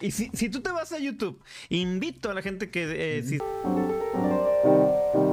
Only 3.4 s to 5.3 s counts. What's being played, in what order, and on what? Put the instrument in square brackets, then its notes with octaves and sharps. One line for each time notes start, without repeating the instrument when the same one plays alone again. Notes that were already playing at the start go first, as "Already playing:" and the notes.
Already playing: [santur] G4 A4
[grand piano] G2 F#3 C4
[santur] A4
A4
A#4
[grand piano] G2 F#3 C4 [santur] A#4
[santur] D5
C5
D5
[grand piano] C3 D#3 G3 [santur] F#5
[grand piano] C3 D#3 G3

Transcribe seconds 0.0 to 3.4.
Y si, si tú te vas a YouTube, invito a la gente que, eh, si